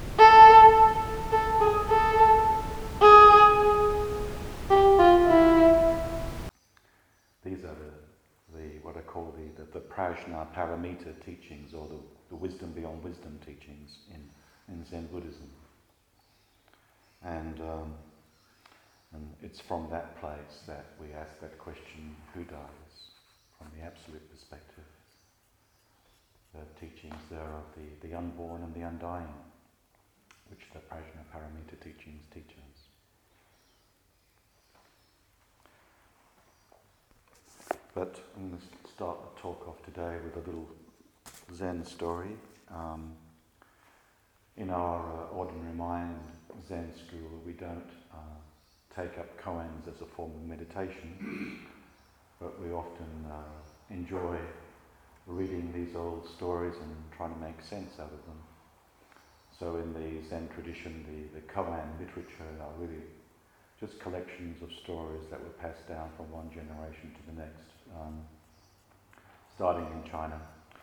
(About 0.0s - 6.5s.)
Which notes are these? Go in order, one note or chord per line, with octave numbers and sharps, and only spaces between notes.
A4
A4
G#4
A4
G#4
G4
F4
E4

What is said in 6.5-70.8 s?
these are the the what I call the, the, the Prajna Paramita teachings or the, the wisdom beyond wisdom teachings in, in Zen Buddhism. And, um, and it's from that place that we ask that question, who dies? From the absolute perspective. The teachings there of the, the unborn and the undying, which the Prajna Paramita teachings teach us. But I'm going to start the talk off today with a little Zen story. Um, in our uh, ordinary mind Zen school, we don't uh, take up koans as a form of meditation, but we often uh, enjoy reading these old stories and trying to make sense out of them. So in the Zen tradition, the, the koan literature are really just collections of stories that were passed down from one generation to the next, um, starting in China,